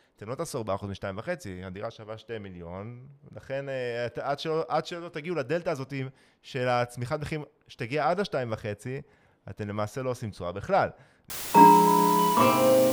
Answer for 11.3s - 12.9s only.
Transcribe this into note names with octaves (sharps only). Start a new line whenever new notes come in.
F3 G#3 D4 E4 G#4 A#5 B5
B5
G#2 C3 A#3 C4 D6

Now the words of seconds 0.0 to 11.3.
אתם לא תעשו 4% מ-2.5, הדירה שווה 2 מיליון, לכן אה, את- עד שלא, עד שלא תגיעו לדלתא הזאת של הצמיחת מחירים, שתגיע עד ה-2.5, אתם למעשה לא עושים תשואה בכלל.